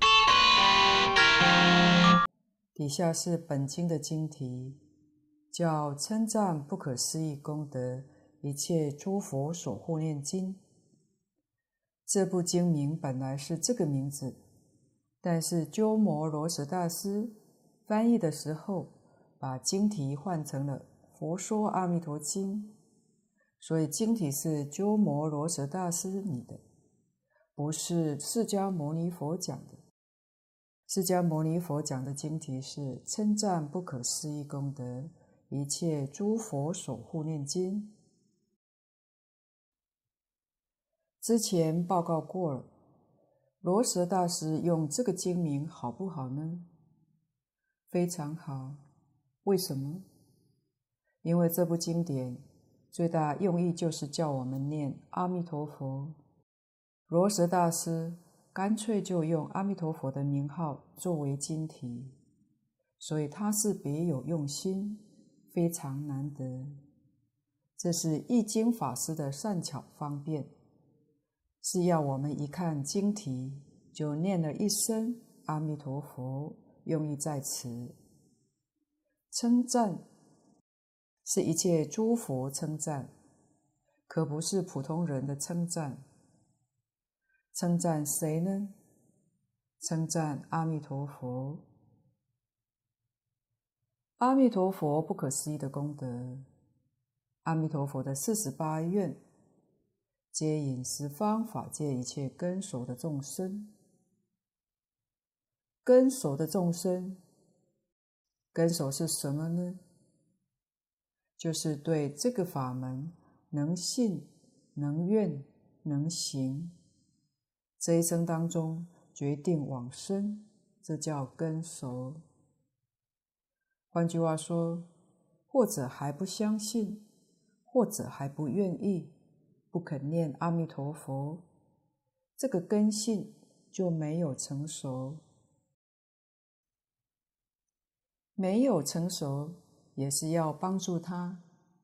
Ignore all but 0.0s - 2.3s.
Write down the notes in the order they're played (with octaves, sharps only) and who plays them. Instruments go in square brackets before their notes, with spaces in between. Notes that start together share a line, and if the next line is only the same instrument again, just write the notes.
[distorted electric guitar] A4 [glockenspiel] C#6 F7
[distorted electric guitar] A#2 B4 [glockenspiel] C6
[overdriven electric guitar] G4 D5
[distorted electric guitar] E4 A#4 [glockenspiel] F6 G#6 A#6
[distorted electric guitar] G#2 D#3 [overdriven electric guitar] F3 G5
[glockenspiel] D6